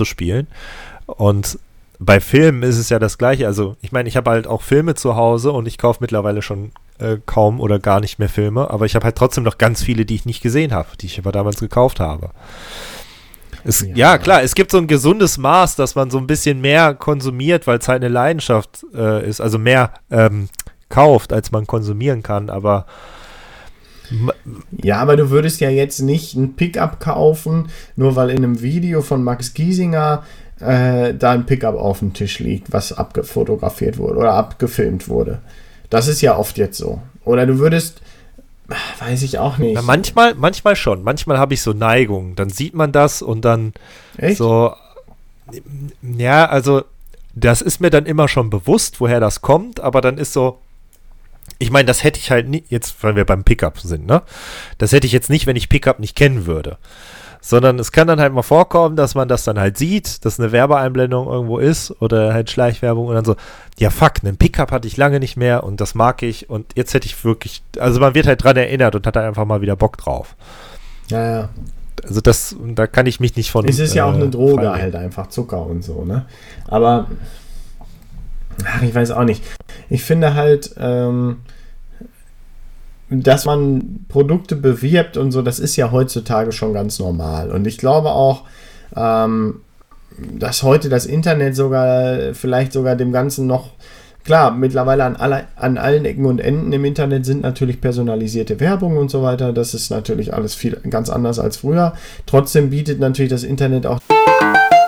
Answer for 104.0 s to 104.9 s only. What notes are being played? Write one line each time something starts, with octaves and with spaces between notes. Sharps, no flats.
A4
C5
G#2
G5
F5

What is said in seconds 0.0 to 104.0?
spielen. Und bei Filmen ist es ja das gleiche. Also, ich meine, ich habe halt auch Filme zu Hause und ich kaufe mittlerweile schon äh, kaum oder gar nicht mehr Filme, aber ich habe halt trotzdem noch ganz viele, die ich nicht gesehen habe, die ich aber damals gekauft habe. Es, ja. ja. klar, es gibt so ein gesundes Maß, dass man so ein bisschen mehr konsumiert, weil es halt eine Leidenschaft äh, ist, also mehr ähm, kauft, als man konsumieren kann, aber ja, aber du würdest ja jetzt nicht ein Pickup kaufen, nur weil in einem Video von Max Giesinger äh, da ein Pickup auf dem Tisch liegt, was abgefotografiert wurde oder abgefilmt wurde. Das ist ja oft jetzt so. Oder du würdest, weiß ich auch nicht. Na, manchmal, manchmal schon. Manchmal habe ich so Neigungen. Dann sieht man das und dann Echt? so. Ja, also das ist mir dann immer schon bewusst, woher das kommt, aber dann ist so, ich meine, das hätte ich halt nicht, jetzt, weil wir beim Pickup sind, ne? Das hätte ich jetzt nicht, wenn ich Pickup nicht kennen würde sondern es kann dann halt mal vorkommen, dass man das dann halt sieht, dass eine Werbeeinblendung irgendwo ist oder halt Schleichwerbung und dann so, ja fuck, einen Pickup hatte ich lange nicht mehr und das mag ich und jetzt hätte ich wirklich, also man wird halt dran erinnert und hat da einfach mal wieder Bock drauf. Ja, ja. Also das, da kann ich mich nicht von. Es ist ja auch eine äh, Droge freien. halt einfach, Zucker und so, ne? Aber, ach, ich weiß auch nicht. Ich finde halt, ähm, dass man Produkte bewirbt und so, das ist ja heutzutage schon ganz normal. Und ich glaube auch, ähm, dass heute das Internet sogar vielleicht sogar dem Ganzen noch Klar, mittlerweile an, alle, an allen Ecken und Enden im Internet sind natürlich personalisierte Werbung und so weiter. Das ist natürlich alles viel ganz anders als früher. Trotzdem bietet natürlich das Internet auch